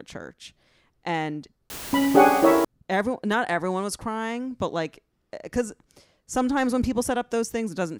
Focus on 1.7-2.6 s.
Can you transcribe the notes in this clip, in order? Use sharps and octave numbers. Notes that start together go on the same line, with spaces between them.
C#4 B5
D4 G4 G#4 C#5 F#5 G#5
E4 A#4 C#5 E5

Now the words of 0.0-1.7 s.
church. And